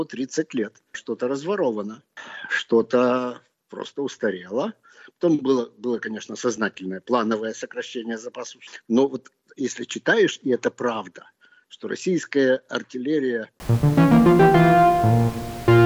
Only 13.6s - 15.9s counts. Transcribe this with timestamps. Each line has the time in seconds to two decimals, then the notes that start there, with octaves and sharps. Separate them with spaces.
13.69 A#2
13.83 D3
13.97 E3 C#4
14.11 E3 A#3
14.26 F3 F4
14.39 E3 G4
14.54 E3 F4
15.03 A2
15.11 A#2
15.68 A#2 F4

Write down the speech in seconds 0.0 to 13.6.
30 лет. Что-то разворовано, что-то просто устарело. Потом было, было, конечно, сознательное плановое сокращение запасов. Но вот если читаешь, и это правда– что российская артиллерия